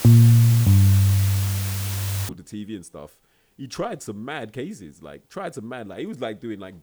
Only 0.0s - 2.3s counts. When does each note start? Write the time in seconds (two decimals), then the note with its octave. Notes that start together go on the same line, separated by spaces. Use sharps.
0.05 A#2
0.67 G2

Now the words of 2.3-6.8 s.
all the TV and stuff. He tried some mad cases, like tried some mad like he was like doing like